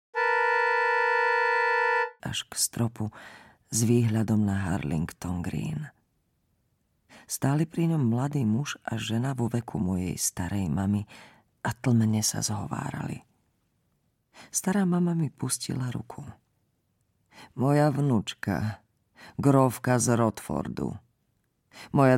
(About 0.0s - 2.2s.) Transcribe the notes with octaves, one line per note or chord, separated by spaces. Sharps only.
A#4 B4 A5